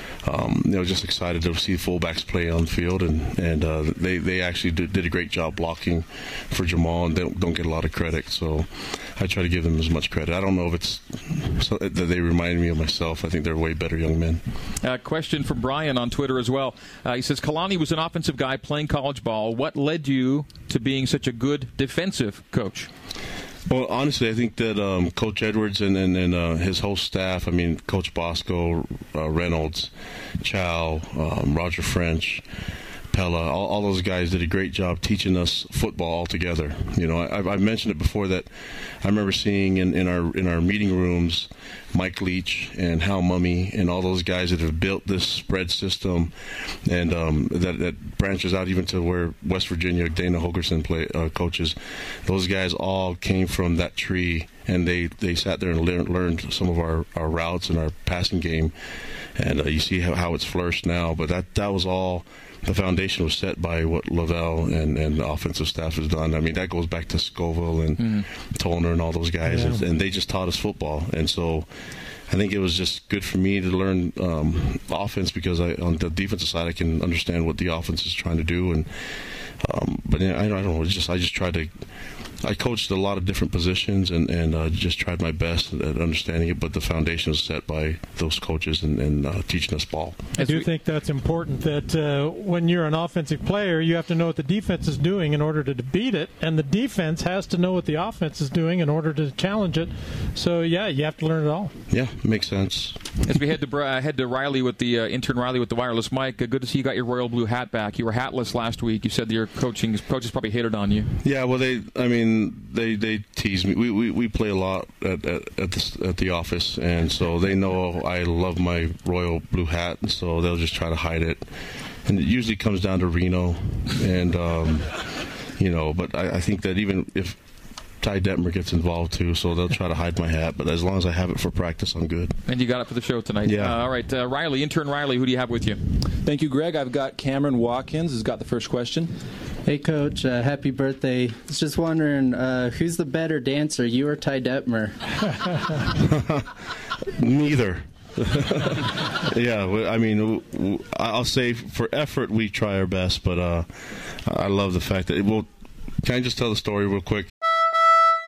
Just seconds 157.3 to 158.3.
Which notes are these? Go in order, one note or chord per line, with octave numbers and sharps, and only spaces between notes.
E5
E5